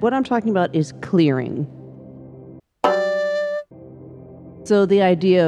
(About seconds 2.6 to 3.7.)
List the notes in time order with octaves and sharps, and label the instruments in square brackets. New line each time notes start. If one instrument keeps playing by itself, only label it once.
[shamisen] F#3 G3 [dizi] D5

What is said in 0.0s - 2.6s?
what I'm talking about is clearing.